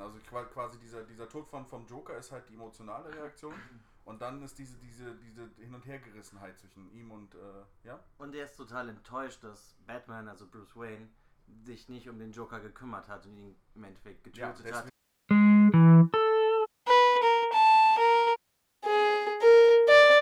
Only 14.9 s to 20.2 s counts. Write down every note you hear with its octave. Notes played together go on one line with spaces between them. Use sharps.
G#3
E3
A4
B4
A#4
A5
A#4
G#4
A#4
D5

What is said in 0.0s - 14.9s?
Also quasi dieser, dieser Tod vom, vom Joker ist halt die emotionale Reaktion. Und dann ist diese, diese, diese Hin- und Hergerissenheit zwischen ihm und, äh, ja? Und er ist total enttäuscht, dass Batman, also Bruce Wayne, sich nicht um den Joker gekümmert hat und ihn im Endeffekt getötet ja, deswegen, hat